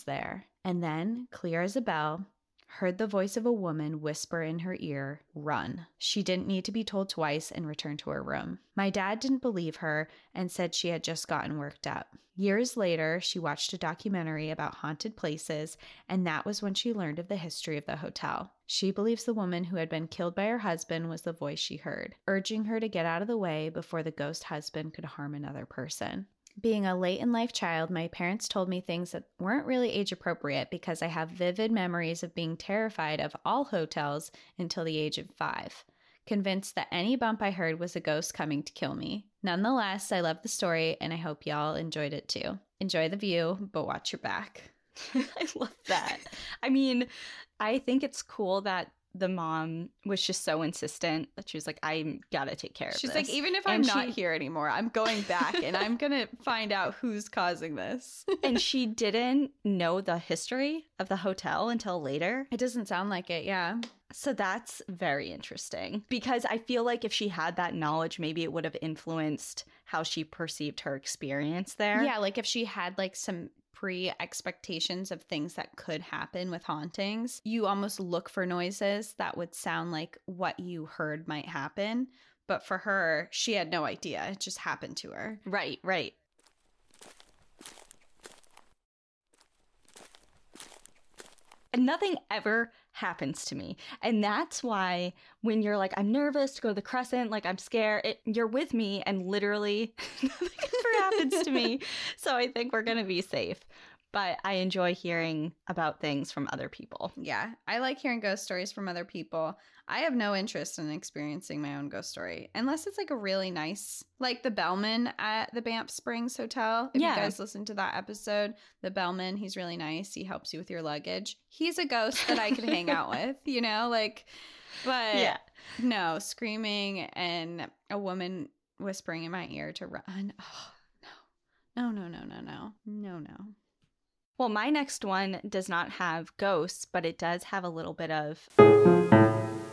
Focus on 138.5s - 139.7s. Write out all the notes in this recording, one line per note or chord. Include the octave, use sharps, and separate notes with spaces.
A2 G#4
F3
A2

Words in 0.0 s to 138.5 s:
there. And then, clear as a bell, heard the voice of a woman whisper in her ear, Run. She didn't need to be told twice and returned to her room. My dad didn't believe her and said she had just gotten worked up. Years later, she watched a documentary about haunted places, and that was when she learned of the history of the hotel. She believes the woman who had been killed by her husband was the voice she heard, urging her to get out of the way before the ghost husband could harm another person. Being a late in life child, my parents told me things that weren't really age appropriate because I have vivid memories of being terrified of all hotels until the age of five, convinced that any bump I heard was a ghost coming to kill me. Nonetheless, I love the story and I hope y'all enjoyed it too. Enjoy the view, but watch your back. I love that. I mean, I think it's cool that the mom was just so insistent that she was like, I gotta take care of She's this. like, even if And I'm not here anymore, I'm going back and I'm gonna find out who's causing this. and she didn't know the history of the hotel until later. It doesn't sound like it, yeah. So that's very interesting because I feel like if she had that knowledge, maybe it would have influenced how she perceived her experience there. Yeah, like if she had like some pre expectations of things that could happen with hauntings, you almost look for noises that would sound like what you heard might happen. But for her, she had no idea. It just happened to her. Right, right. And nothing ever happens to me. And that's why when you're like, I'm nervous to go to the crescent, like I'm scared, it, you're with me and literally nothing ever happens to me. So I think we're going to be safe. But I enjoy hearing about things from other people. Yeah, I like hearing ghost stories from other people. I have no interest in experiencing my own ghost story unless it's like a really nice, like the bellman at the Banff Springs Hotel. If Yeah. you guys listen to that episode, the bellman, he's really nice. He helps you with your luggage. He's a ghost that I could hang out with, you know, like, but Yeah. no, screaming and a woman whispering in my ear to run. Oh, no, no, no, no, no, no, no. Well, my next one does not have ghosts, but it does have a little bit of